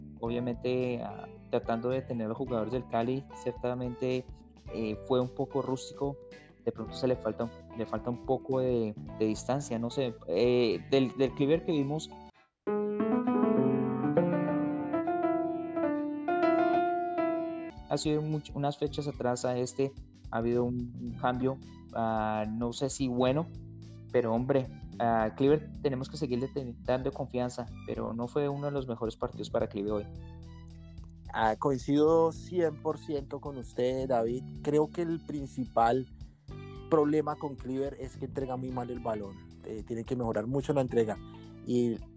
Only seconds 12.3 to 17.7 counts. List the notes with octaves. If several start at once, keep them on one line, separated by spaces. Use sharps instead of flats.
G#3
A3
B3
B3
G#3
A3
C3
D3
F3
D4
D4
E4
F4
E4
E4
D4
F4
E4
F4
F4
E4